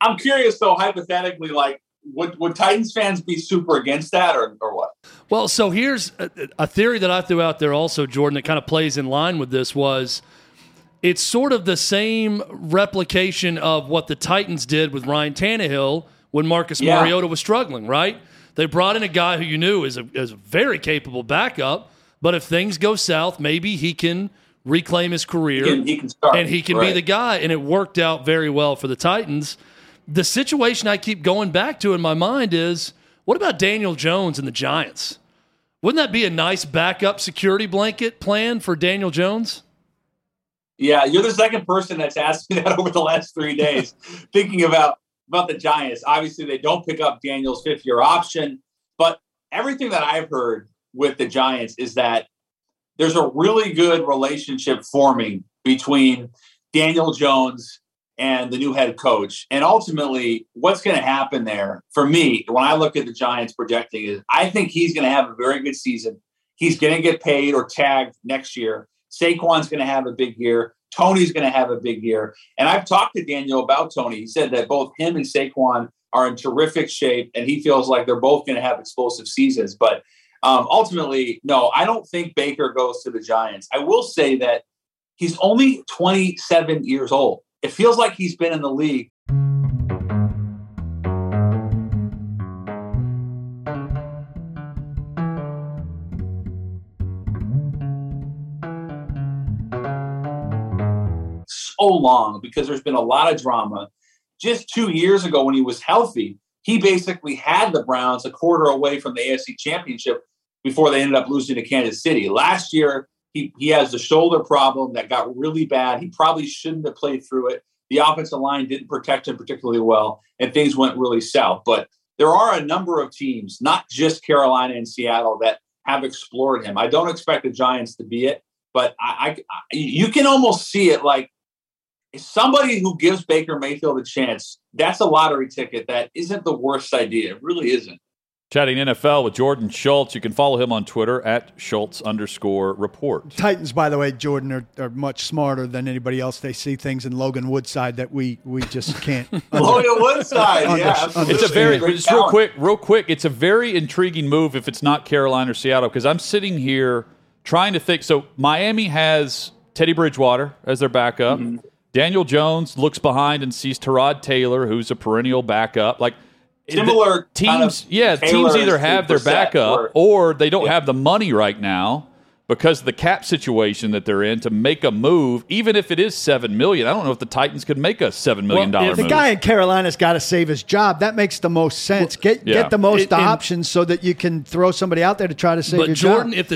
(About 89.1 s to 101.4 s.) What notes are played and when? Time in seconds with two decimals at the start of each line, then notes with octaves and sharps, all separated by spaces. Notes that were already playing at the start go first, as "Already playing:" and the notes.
89.29 C#3
89.63 A2
89.69 B2
89.79 E2
89.89 F#2
90.00 F#2
90.09 G#2
90.30 G#2
90.78 E2
91.04 F#2
91.32 G#2
91.52 A2
91.72 A2
91.92 G#2
92.12 G#2
92.39 F#2
92.67 G#2
92.94 B2
93.66 D3
93.74 C#3
93.90 C#3
93.95 D3
94.36 E3
94.56 D3
94.77 D3
94.97 D3
95.17 E3
95.37 D3
95.77 E2
96.12 E2
96.19 F#2
96.46 F#2
97.00 F#2
97.27 G#2
97.34 F#2
97.40 G#2
97.54 D3
97.73 D3
97.81 C#3
98.11 E3
98.21 D3
98.63 E3
98.89 D3
99.09 D3
99.16 C#3
99.47 G#2
99.59 A2
99.72 B2
99.84 C#3
100.24 D3
100.42 G#2
100.51 A2
100.71 F#2
100.79 G#2
101.06 E2